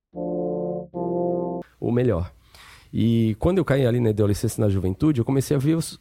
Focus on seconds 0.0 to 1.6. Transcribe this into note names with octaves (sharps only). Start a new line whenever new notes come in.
D2 D3 F3
C2 C3 F3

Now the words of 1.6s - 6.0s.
o melhor. E quando eu caí ali na adolescência e na juventude, eu comecei a ver os,